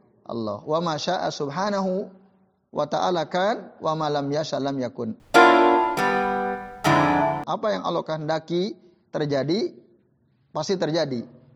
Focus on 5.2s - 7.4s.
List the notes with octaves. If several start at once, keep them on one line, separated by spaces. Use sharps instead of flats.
B3 D4 E4 F4 A#4 C#5
G3 B3
F2 G#2 D3 G#3 D4 E4